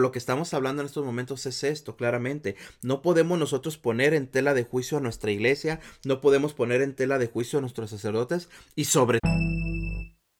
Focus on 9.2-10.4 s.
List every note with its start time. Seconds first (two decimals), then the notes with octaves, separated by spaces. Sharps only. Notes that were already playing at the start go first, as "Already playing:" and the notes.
9.23 G1 E3 E7